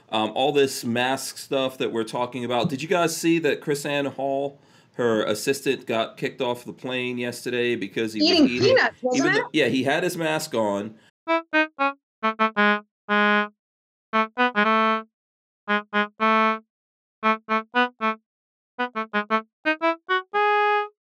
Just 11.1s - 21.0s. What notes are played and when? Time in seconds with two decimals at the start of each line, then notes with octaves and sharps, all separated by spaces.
11.29 E4
11.54 D#4
11.80 C#4
12.24 A3
12.40 A3
12.57 G#3
13.10 G#3
14.14 A3
14.38 B3
14.56 G#3
14.65 A3
15.69 G#3
15.94 G#3
16.21 A3
17.24 A3
17.50 A3
17.76 B3
18.02 A3
18.79 B3
18.96 A3
19.14 G#3
19.31 A3
19.66 D#4
19.83 E4
20.10 F#4
20.35 G#4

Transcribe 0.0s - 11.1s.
um, all this mask stuff that we're talking about. Did you guys see that KrisAnne Hall, her assistant, got kicked off the plane yesterday because he Eating was eating peanuts, wasn't even it? though- yeah, he had his mask on,